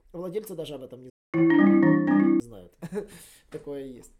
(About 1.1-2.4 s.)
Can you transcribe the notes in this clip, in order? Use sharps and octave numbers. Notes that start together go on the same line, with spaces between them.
E3 E4
D4
G3 C4
E4
E3 D4
G3 C4 D4
E4